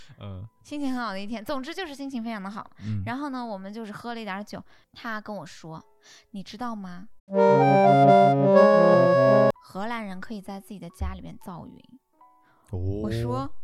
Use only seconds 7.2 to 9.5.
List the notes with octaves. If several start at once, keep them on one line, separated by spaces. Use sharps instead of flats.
G3
A#4
C#3
G5
G3
C#3 F5
G3
F5
C#3
G3
G#3 C#5
F3
C3
C3
G#3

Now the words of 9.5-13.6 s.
荷兰人可以在自己的家里面造云。”哦我说